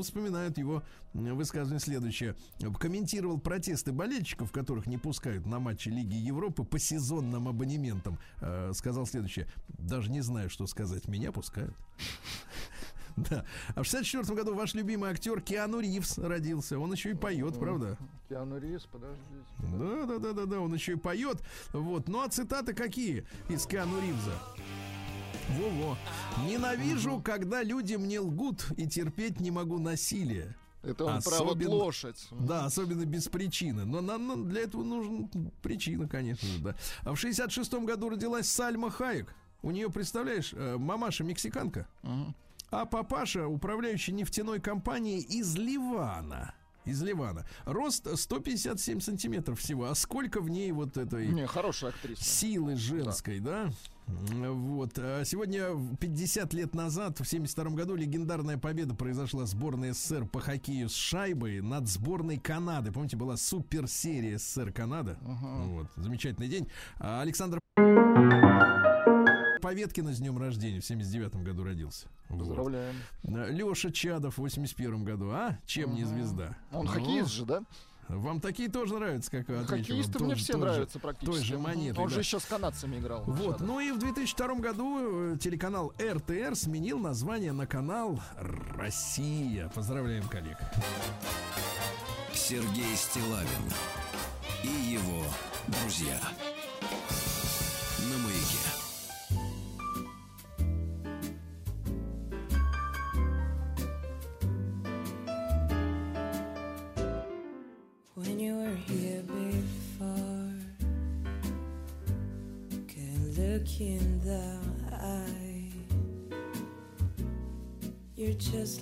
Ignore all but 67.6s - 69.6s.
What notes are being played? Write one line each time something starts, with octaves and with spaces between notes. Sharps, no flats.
G#3
A#3
B2
A6
G2
F6
D#5
A#3
G#6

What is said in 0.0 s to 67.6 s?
вспоминают его высказывание следующее. Комментировал протесты болельщиков, которых не пускают на матчи Лиги Европы по сезонным абонементам. Э, Сказал следующее. Даже не знаю, что сказать. Меня пускают. Да. А в 64 году ваш любимый актер Киану Ривз родился. Он еще и поет, правда? Киану Ривз, подождите. Да, да, да, да, да, он еще и поет. Вот. Ну а цитаты какие из Киану Ривза? Во-во. Ненавижу, когда люди мне лгут и терпеть не могу насилие. Это он Особенно- лошадь. Да, особенно без причины. Но нам для этого нужна причина, конечно же, да. А в 66-м году родилась Сальма Хайек. У нее, представляешь, э, мамаша мексиканка, а папаша управляющий нефтяной компанией из Ливана. Из Ливана. Рост 157 сантиметров всего. А сколько в ней вот этой Не, хорошая актриса. силы женской, да? Вот. А Сегодня, в 50 лет назад, в 72 году, легендарная победа произошла сборной СССР по хоккею с шайбой над сборной Канады. Помните, была суперсерия СССР Канада. Вот. Замечательный день. А Александр